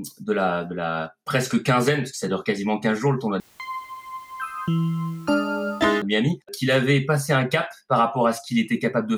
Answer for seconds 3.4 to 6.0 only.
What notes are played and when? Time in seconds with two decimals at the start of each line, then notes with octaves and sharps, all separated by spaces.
3.60 C6
4.40 D#6 E6 G6
4.68 E3
5.27 G#3 D4 D5 A5 D#6 F6
5.81 G#3 D#4 E4 A6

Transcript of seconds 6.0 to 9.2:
de Miami, qu'il avait passé un cap par rapport à ce qu'il était capable de